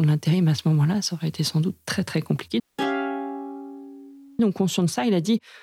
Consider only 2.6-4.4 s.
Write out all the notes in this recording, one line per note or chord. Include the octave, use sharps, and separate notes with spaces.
C#4 G4 E5 F5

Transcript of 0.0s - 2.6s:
de l'intérim à ce moment-là, ça aurait été sans doute très très compliqué.